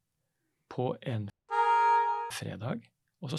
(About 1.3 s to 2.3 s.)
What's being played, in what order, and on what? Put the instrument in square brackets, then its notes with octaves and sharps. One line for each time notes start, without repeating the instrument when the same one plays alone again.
[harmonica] G#4 A#4